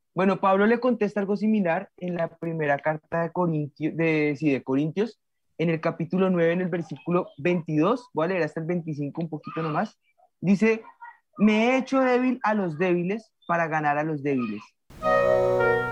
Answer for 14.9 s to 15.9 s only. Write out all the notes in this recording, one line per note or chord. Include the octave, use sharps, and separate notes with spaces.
B2 F#3 D#5
A#4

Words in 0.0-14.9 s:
Bueno, Pablo le contesta algo similar en la primera carta de Corintios, de, sí, de Corintios, en el capítulo 9, en el versículo 22, voy a leer hasta el 25 un poquito nomás, dice, me he hecho débil a los débiles para ganar a los débiles.